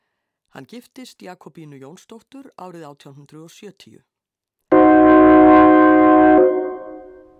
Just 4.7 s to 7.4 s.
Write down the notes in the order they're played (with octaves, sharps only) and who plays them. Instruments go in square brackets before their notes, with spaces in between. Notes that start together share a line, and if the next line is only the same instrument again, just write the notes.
[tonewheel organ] D#4 F#4 C5